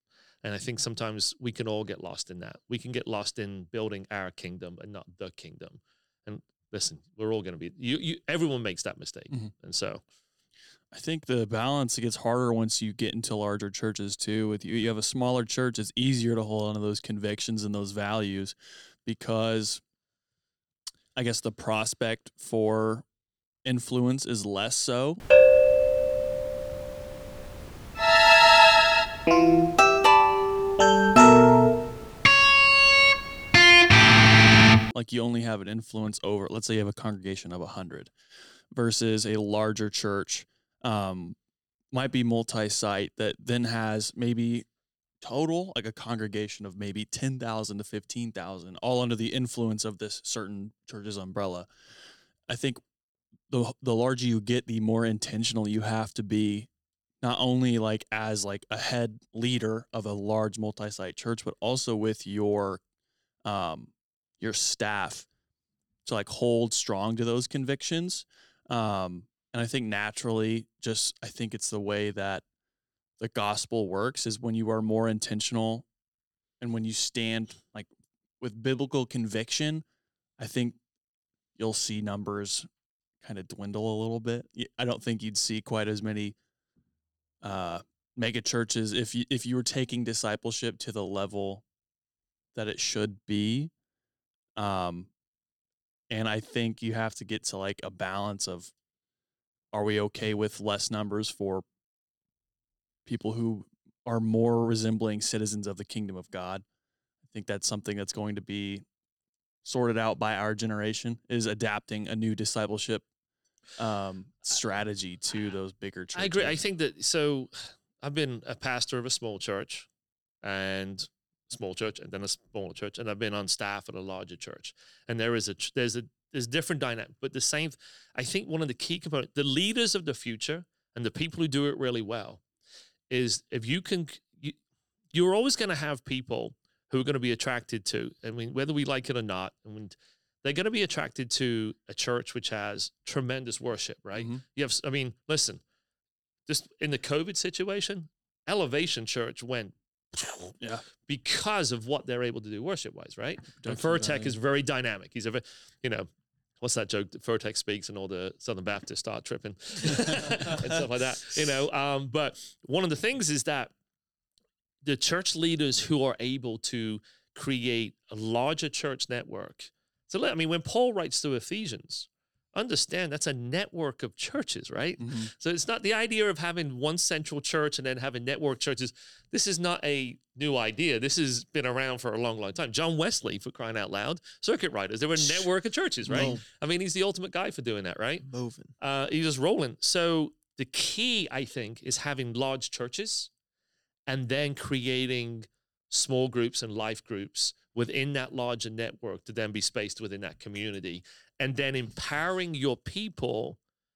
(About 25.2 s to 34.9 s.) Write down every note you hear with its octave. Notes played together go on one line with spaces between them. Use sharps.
C5 D5 E7
E5 A5 A#5 E6 F6 G#6
E3 F4
G4 E5
D5 A5 B5
G3 A4 G6
B2 A4 A#4 E5
C#5
F4
A2 G4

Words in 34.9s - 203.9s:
Like you only have an influence over, let's say you have a congregation of 100 versus a larger church, um, might be multi site that then has maybe total like a congregation of maybe 10,000 to 15,000 all under the influence of this certain church's umbrella. I think the the larger you get the more intentional you have to be not only like as like a head leader of a large multi-site church but also with your um your staff to like hold strong to those convictions. Um and I think naturally just I think it's the way that the gospel works is when you are more intentional and when you stand like with biblical conviction, I think you'll see numbers kind of dwindle a little bit. I don't think you'd see quite as many uh, mega churches if you if you were taking discipleship to the level that it should be. Um, and I think you have to get to like a balance of are we okay with less numbers for people who are more resembling citizens of the kingdom of God. I think that's something that's going to be sorted out by our generation is adapting a new discipleship um, strategy to those bigger churches. I agree. I think that so. I've been a pastor of a small church, and small church, and then a smaller church, and I've been on staff at a larger church. And there is a there's a there's different dynamic, but the same. I think one of the key components, the leaders of the future, and the people who do it really well, is if you can, you, you're always going to have people who are going to be attracted to. I mean, whether we like it or not, I mean, they're going to be attracted to a church which has tremendous worship, right? Mhm. You have, I mean, listen, just in the COVID situation, Elevation Church went Yeah. because of what they're able to do worship wise, right? And Production Furtick is very dynamic. He's a, you know, what's that joke? Furtick speaks and all the Southern Baptists start tripping and stuff like that, you know. Um, but one of the things is that the church leaders who are able to create a larger church network. So, let- I mean, when Paul writes to Ephesians, understand that's a network of churches, right? Mhm. So it's not the idea of having one central church and then having network churches. This is not a new idea. This has been around for a long, long time. John Wesley, for crying out loud, circuit riders, they were a network of churches, right? Mo- I mean, he's the ultimate guy for doing that, right? Moving. Uh, he's just rolling. So the key, I think, is having large churches and then creating small groups and life groups within that larger network to then be spaced within that community and then empowering your people